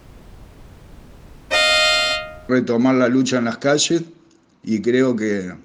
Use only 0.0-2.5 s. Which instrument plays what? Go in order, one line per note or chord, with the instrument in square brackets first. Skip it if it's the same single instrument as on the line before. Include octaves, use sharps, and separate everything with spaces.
[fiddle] D#5 F5